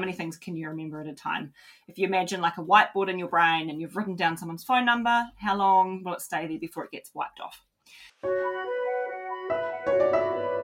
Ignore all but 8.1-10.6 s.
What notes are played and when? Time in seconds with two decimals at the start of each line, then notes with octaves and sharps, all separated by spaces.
8.23 F#4 C#5
8.45 B5
8.66 B4
8.87 F#5
9.08 F#4
9.29 B5
9.50 B4 E5
9.71 F#5
9.87 C#5
9.93 F#4
10.00 D5
10.13 E5 B5
10.34 B4